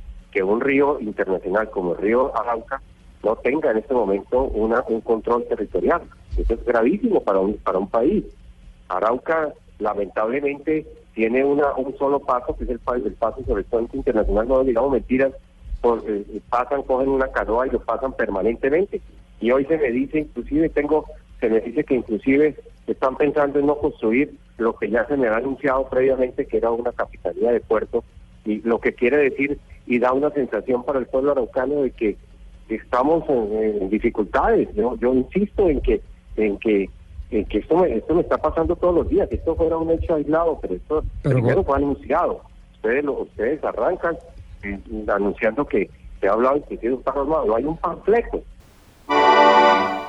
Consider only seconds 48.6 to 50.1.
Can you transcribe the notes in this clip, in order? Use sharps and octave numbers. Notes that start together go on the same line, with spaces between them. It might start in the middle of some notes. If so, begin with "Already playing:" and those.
G2 A3 D4 F#4 B5 D6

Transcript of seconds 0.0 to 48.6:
que un río internacional como el río Arauca no tenga en este momento una, un control territorial. Eso es gravísimo para un, para un país. Arauca, lamentablemente, tiene una, un solo paso, que es el, el paso sobre el puente internacional, no digamos mentiras, por, eh, pasan, cogen una canoa y lo pasan permanentemente. Y hoy se me dice, inclusive tengo, se me dice que inclusive están pensando en no construir lo que ya se me ha anunciado previamente, que era una capitalía de puerto, y lo que quiere decir y da una sensación para el pueblo araucano de que estamos en, en dificultades. Yo, yo insisto en que en que en que esto me, esto me está pasando todos los días. Esto fuera un hecho aislado, pero esto Pero, primero fue anunciado. Ustedes lo, ustedes arrancan eh, anunciando que se ha hablado inclusive de un carro armado. Hay un panfleto.